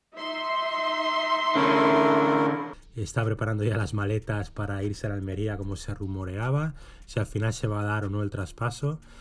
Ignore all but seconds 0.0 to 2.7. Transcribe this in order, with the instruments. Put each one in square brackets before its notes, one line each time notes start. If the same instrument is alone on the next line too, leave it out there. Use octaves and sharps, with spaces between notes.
[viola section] D#4 E5 C6
[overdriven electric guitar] D3 C#4 [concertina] A3 E4 A#4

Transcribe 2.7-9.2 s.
está preparando ya las maletas para irse a la Almería como se rumoreaba, si al final se va a dar o no el traspaso.